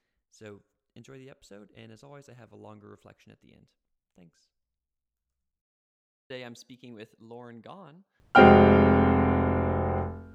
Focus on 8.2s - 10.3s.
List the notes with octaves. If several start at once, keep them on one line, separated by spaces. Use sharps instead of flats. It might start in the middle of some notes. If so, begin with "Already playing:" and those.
F1 G#3 C4 F#4 G5 F6